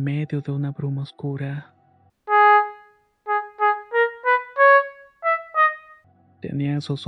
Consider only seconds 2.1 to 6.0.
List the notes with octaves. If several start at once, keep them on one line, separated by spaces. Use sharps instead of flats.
G#4
G#4
G#4
A#4
B4
C#5
E5
D#5